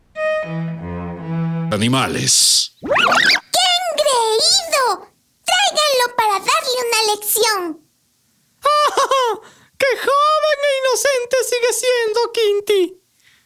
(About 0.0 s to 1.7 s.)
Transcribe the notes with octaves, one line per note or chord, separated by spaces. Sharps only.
D#5
E3
F2
E3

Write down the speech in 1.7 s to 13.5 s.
animales. ¡Qué engreído! excursión. ¡Ah! ¡Qué joven e inocente sigue siendo, Quinty!